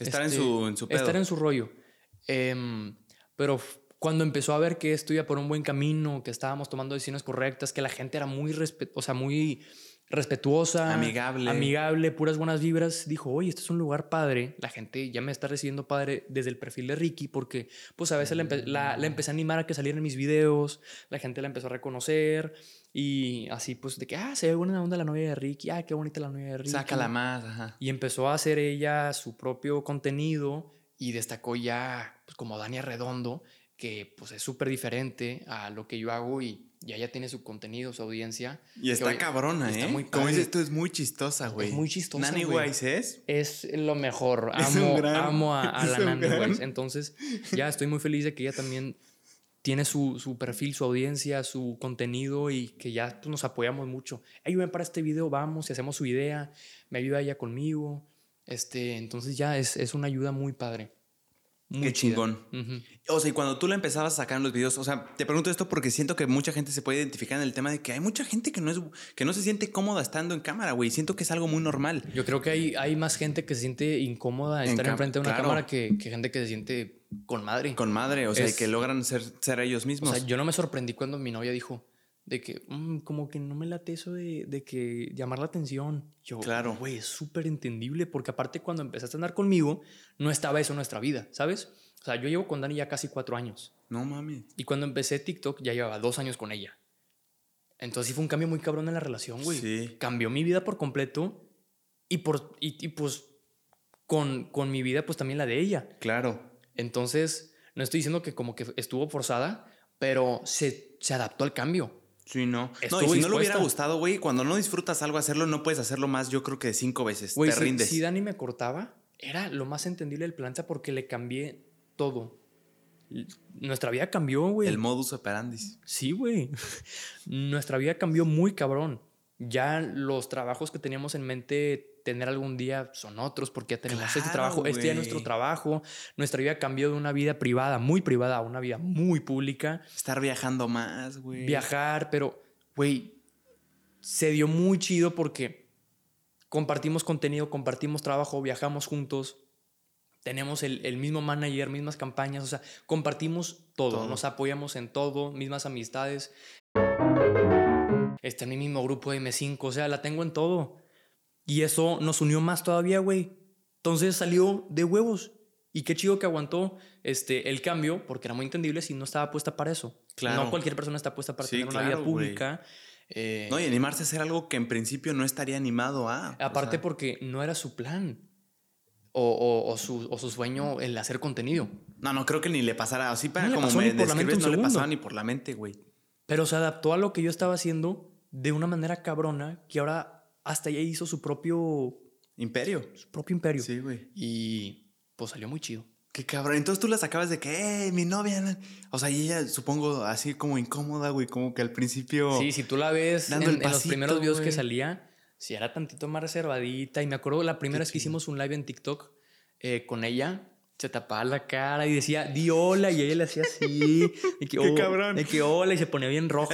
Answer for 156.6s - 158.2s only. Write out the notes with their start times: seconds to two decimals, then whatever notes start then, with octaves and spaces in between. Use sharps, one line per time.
156.75 C2 A4 C#5
156.99 C3 E3 C4 D#4
157.16 C#5
157.20 G#1 G#4 C5
157.35 G#4 C5
157.43 F#2 D#3
157.50 F#4 A4
157.66 D#2
157.88 C#3 G#3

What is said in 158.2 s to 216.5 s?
mi mismo grupo de M5, o sea, la tengo en todo. Y eso nos unió más todavía, güey. Entonces salió de huevos. Y qué chido que aguantó este, el cambio, porque era muy entendible si no estaba puesta para eso. Claro. No cualquier persona está puesta para Sí, tener una vida pública. Eh, No, y animarse a hacer algo que en principio no estaría animado a. aparte o sea, porque no era su plan. o, su, o, su, sueño el hacer contenido. No, no creo que ni le pasara así para como me describes, no le pasaba ni por la mente, güey. Pero se adaptó a lo que yo estaba haciendo de una manera cabrona que ahora hasta ella hizo su propio imperio. Su propio imperio. Sí, güey. Y pues salió muy chido. Qué cabrón. Entonces tú las acabas de que, eh, mi novia. O sea, y ella supongo así como incómoda, güey, como que al principio. Sí, si tú la ves en, los primeros videos que salía, si era tantito más reservadita. Y me acuerdo la primera vez que hicimos un live en TikTok eh, con ella, se tapaba la cara y decía, di hola, y ella le hacía así. Y que, Qué oh", cabrón. De que hola, y se ponía bien roja.